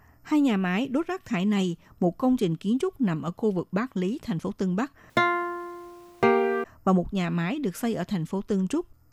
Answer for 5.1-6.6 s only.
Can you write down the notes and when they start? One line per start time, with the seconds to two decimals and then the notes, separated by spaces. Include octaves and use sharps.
5.17 F4
6.23 A#3 G4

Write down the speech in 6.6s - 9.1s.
và một nhà máy được xây ở thành phố Tân Trúc.